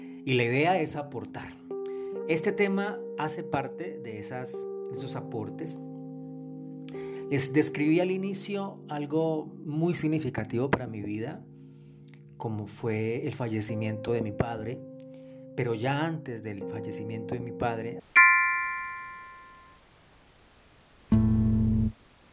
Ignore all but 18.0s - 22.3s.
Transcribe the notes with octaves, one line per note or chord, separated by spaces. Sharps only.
C6 F6 A6 B6 C7 D7
E1 A2 A3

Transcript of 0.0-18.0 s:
y la idea es aportar. Este tema hace parte de, esas, de esos aportes les describí al inicio algo muy significativo para mi vida, como fue el fallecimiento de mi padre, pero ya antes del fallecimiento de mi padre